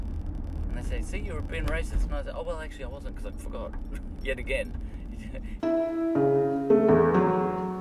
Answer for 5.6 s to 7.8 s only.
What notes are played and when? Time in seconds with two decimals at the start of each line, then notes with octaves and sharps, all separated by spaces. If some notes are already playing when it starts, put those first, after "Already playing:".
5.63 E4
6.15 C#3
6.70 A3
6.89 E2
7.14 F#3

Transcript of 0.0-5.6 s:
And they say, see, you're being racist. And I said, oh, well, actually, I wasn't because I forgot. Yet again,